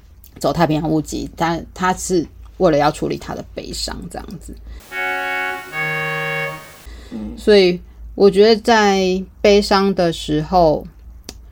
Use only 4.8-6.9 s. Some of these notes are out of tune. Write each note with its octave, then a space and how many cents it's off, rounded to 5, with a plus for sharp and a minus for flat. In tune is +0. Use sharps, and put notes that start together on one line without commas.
C#4 +0 F#4 +0
D#3 +0 C#5 +0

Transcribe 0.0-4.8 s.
走太平洋屋脊，但他是为了要处理他的悲伤这样子。